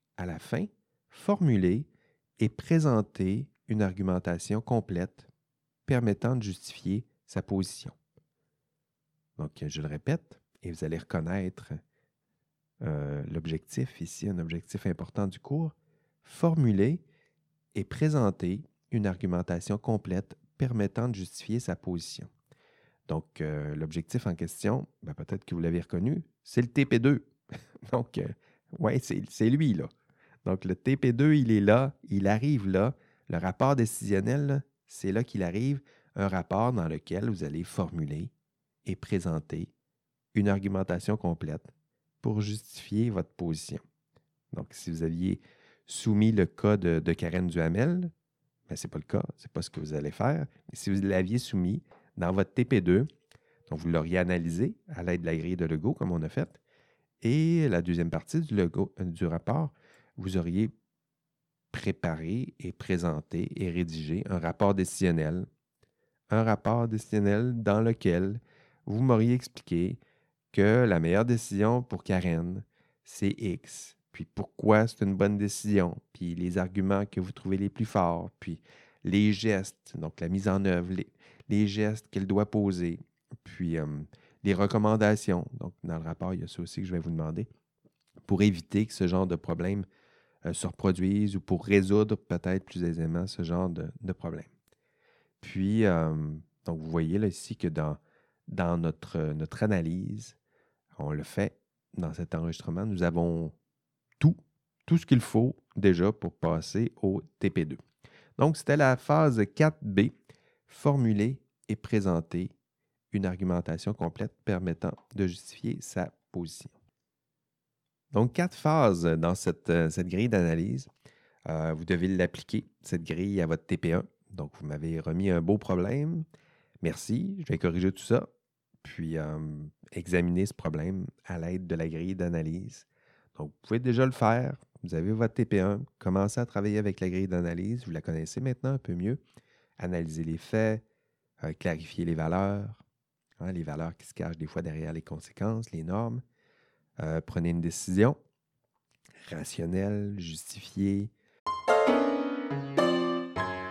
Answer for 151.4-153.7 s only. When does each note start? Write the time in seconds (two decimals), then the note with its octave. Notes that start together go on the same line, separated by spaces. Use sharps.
151.47 C6
151.68 A4 C5 C#5 D#5 F5
151.86 B3 C#4 D4 E4 A#4
152.50 C#3
152.77 F3 C4 D5 F#7
153.36 F#2 C6 G#6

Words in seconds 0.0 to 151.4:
à la fin, formuler et présenter une argumentation complète permettant de justifier sa position. Donc, je le répète, et vous allez reconnaître euh, l'objectif ici, un objectif important du cours, formuler et présenter une argumentation complète permettant de justifier sa position. Donc, euh, l'objectif en question, ben, peut-être que vous l'avez reconnu, c'est le TP2. Donc, euh, oui, c'est lui, là. Donc, le TP2, il est là, il arrive là. Le rapport décisionnel, c'est là qu'il arrive, un rapport dans lequel vous allez formuler et présenter une argumentation complète pour justifier votre position. Donc, si vous aviez soumis le cas de, Karen Duhamel, ben, ce n'est pas le cas, ce n'est pas ce que vous allez faire. si vous l'aviez soumis dans votre TP2, donc vous l'auriez analysé à l'aide de la grille de Lego, comme on a fait, et la deuxième partie du, logo, euh, du rapport, vous auriez préparé et présenté et rédigé un rapport décisionnel. Un rapport décisionnel dans lequel vous m'auriez expliqué que la meilleure décision pour Karen, c'est X. Puis pourquoi c'est une bonne décision, puis les arguments que vous trouvez les plus forts, puis les gestes, donc la mise en œuvre, les, gestes qu'elle doit poser, puis euh, les recommandations. Donc, dans le rapport, il y a ça aussi que je vais vous demander, pour éviter que ce genre de problème euh, se reproduise ou pour résoudre peut-être plus aisément ce genre de, problème. Puis, euh, donc, vous voyez là ici que dans, notre, notre analyse, on le fait dans cet enregistrement, nous avons tout, tout ce qu'il faut déjà pour passer au TP2. Donc, c'était la phase 4B, formuler et présenter une argumentation complète permettant de justifier sa position. Donc, quatre phases dans cette, euh, cette grille d'analyse. vous devez l'appliquer, cette grille, à votre TP1. Donc, vous m'avez remis un beau problème. Merci, je vais corriger tout ça, puis examiner ce problème à l'aide de la grille d'analyse. Donc, vous pouvez déjà le faire. Vous avez votre TP1, commencez à travailler avec la grille d'analyse. Vous la connaissez maintenant un peu mieux. Analyser les faits, euh, clarifier les valeurs, hein, les valeurs qui se cachent des fois derrière les conséquences, les normes. Euh, prenez une décision rationnelle, justifiée,